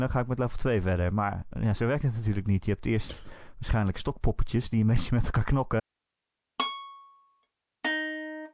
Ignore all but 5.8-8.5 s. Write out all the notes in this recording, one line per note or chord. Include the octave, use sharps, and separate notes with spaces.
C#6
D#4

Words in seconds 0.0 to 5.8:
dan ga ik met level 2 verder. Maar ja, zo werkt het natuurlijk niet. Je hebt eerst waarschijnlijk stokpoppetjes die een beetje met elkaar knokken.